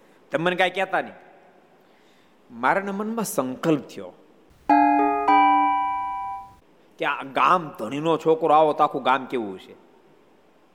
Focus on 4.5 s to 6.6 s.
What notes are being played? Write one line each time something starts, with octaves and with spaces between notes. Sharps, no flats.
D4 F5 G#5
G#4
D4 G5 B5